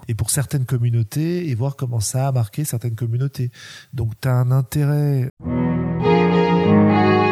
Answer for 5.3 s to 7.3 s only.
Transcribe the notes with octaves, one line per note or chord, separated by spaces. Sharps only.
E2 B2 F#3
F2 D3 F3 G#4 A#4
G#4 A#4
G#2 D#3 F#3
F#4 G#4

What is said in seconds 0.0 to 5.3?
et pour certaines communautés et voir comment ça a marqué certaines communautés. Donc tu as un intérêt